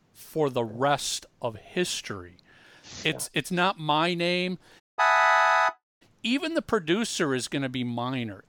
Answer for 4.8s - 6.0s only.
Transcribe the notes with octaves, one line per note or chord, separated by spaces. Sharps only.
E5 F#5 G#5 A5 B5 D#6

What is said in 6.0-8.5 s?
Even the producer is going to be minor.